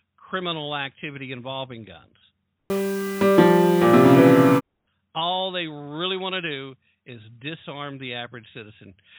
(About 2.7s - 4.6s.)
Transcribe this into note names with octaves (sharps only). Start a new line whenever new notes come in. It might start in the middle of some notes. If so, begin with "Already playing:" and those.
Already playing: G3
G3
F3
A#2
C3
C#3
E3